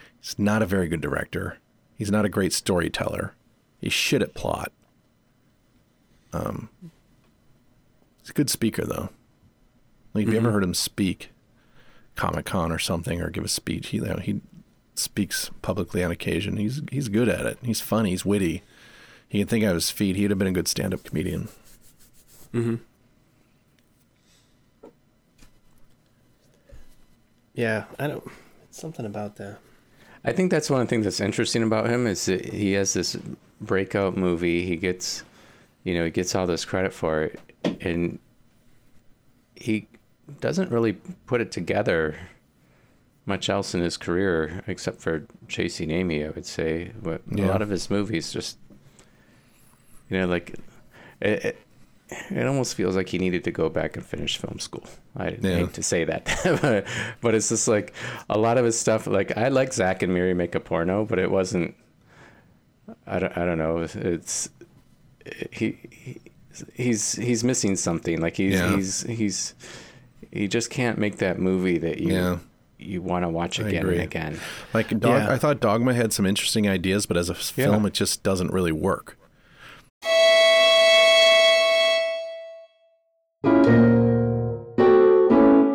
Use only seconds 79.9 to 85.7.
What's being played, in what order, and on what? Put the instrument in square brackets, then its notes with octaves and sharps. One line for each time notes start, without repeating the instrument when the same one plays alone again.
[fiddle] E5 C#6
[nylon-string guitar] C#4 E4 F4 G4 G#4
D2 A#2 A#4 C5 D#5
F#4 G4 A4 C5 D5 G5
B3 C#4 E4 G4 A4